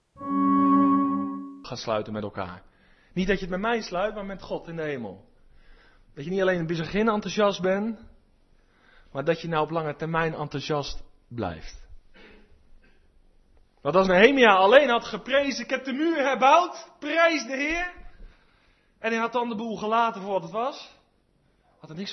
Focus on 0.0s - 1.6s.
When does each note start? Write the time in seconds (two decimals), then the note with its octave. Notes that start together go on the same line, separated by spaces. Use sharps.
0.20 G3 C#4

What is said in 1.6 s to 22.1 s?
gaan sluiten met elkaar? Niet dat je het met mij sluit, maar met God in de hemel. Dat je niet alleen in het begin enthousiast bent, maar dat je nou op lange termijn enthousiast blijft. Want als Nehemia alleen had geprezen, ik heb de muur herbouwd, prijs de Heer. En hij had dan de boel gelaten voor wat het was, had er niks